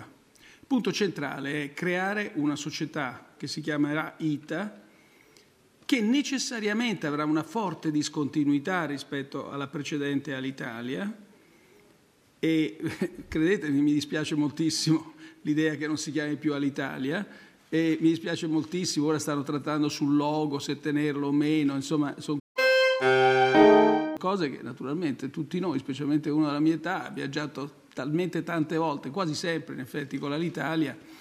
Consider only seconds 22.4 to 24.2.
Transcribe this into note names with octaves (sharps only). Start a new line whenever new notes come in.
C5 C6
C3 G5
D#3 A3 D#4 F#4 G#4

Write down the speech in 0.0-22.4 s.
Il punto centrale è creare una società che si chiamerà ITA, che necessariamente avrà una forte discontinuità rispetto alla precedente all'Italia e credetemi mi dispiace moltissimo l'idea che non si chiami più all'Italia e mi dispiace moltissimo, ora stanno trattando sul logo, se tenerlo o meno, insomma sono